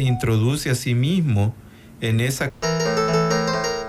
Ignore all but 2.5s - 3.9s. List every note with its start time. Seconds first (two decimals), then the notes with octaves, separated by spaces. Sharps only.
2.63 E3 A#4
2.80 A#4
2.86 A2
2.97 A4
3.08 E3
3.14 A4
3.31 A2 A#4
3.48 C5
3.54 A2
3.64 A#4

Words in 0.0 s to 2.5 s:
introduce a sí mismo en esa